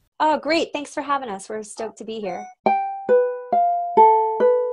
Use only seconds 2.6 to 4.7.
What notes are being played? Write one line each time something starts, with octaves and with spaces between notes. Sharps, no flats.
G5
B4
F5
A4
B4